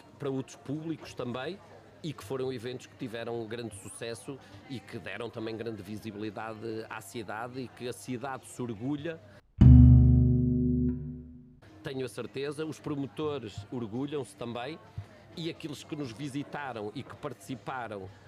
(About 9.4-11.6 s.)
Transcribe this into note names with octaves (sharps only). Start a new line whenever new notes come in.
D2 B2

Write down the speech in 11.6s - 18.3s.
tenho a certeza, os promotores orgulham-se também e aqueles que nos visitaram e que participaram